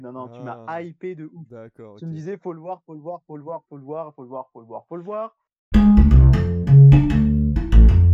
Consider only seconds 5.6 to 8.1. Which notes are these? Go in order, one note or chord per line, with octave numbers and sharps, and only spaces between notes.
G#3
D2
C2
F2
C#3
D4
D2
E4
A1
F2